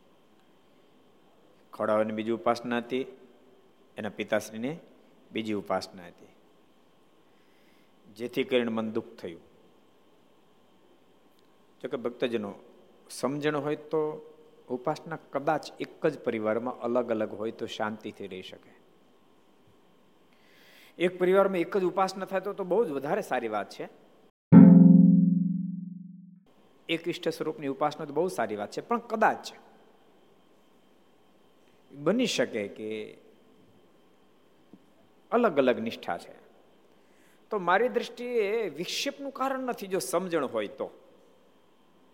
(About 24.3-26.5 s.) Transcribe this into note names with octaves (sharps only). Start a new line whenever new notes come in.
F3 G3 A3 C4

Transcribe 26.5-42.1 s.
એક ઈષ્ટ સ્વરૂપની ઉપાસના તો બહુ સારી વાત છે, પણ કદાચ બની શકે કે અલગ અલગ નિષ્ઠા છે. તો મારી દ્રષ્ટિએ વિક્ષેપનું કારણ નથી જો સમજણ હોય તો.